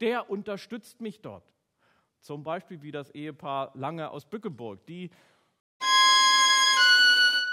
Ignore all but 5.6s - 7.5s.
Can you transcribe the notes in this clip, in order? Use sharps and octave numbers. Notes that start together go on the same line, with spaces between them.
C6 G#6
F#6